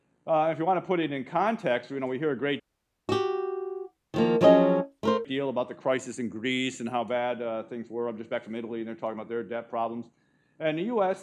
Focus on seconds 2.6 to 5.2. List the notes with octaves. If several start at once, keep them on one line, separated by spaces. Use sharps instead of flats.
F#4 G4
D#3 F3 A#3
F3 F#3 C4 C#4 G#4 D#5
A3 A#4 C5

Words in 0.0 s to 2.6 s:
Uh, if you want to put it in context, you know, we hear a great